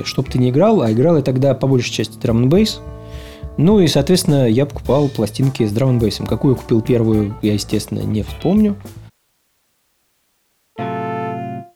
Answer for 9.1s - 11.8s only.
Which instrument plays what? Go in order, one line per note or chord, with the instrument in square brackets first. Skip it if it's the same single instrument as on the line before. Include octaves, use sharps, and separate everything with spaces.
[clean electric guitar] A2 C3 F#3 [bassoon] F4 [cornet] A4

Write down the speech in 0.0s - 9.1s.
Чтоб ты не играл, а играл я тогда по большей части драм бейс. Ну и, соответственно, я покупал пластинки с драм бейсом. Какую я купил первую, я, естественно, не вспомню.